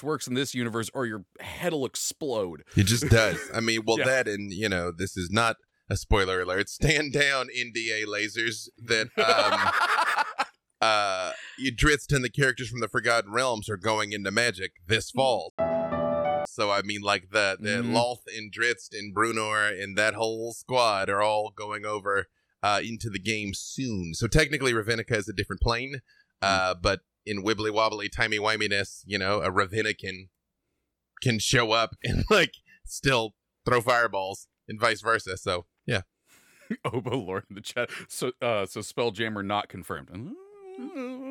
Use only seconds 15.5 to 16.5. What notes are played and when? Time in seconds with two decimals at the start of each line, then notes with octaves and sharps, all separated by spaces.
15.59 E2 E5
15.92 E2 D5
16.25 F#5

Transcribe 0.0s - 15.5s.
works in this universe, or your head'll explode. It just does. I mean, well, Yeah. that and you know, this is not a spoiler alert. Stand down, NDA lasers. That um, uh, Drizzt and the characters from the Forgotten Realms are going into magic this fall.